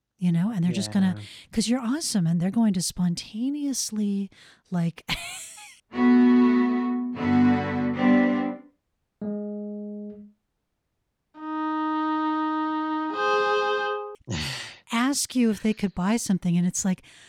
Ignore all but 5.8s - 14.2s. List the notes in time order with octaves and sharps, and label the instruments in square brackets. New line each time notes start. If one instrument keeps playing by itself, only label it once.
[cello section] A3 B3 F#4
G2 D3 B3 F#4 B4
G3 B3 C4 D4
[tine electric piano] G#3
[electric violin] D#4
G#4 C5